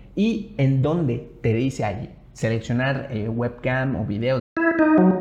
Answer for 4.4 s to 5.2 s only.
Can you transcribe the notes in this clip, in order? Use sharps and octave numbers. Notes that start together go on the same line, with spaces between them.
E4
D#4
F#3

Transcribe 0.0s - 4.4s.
y en donde te dice allí seleccionar eh, webcam o video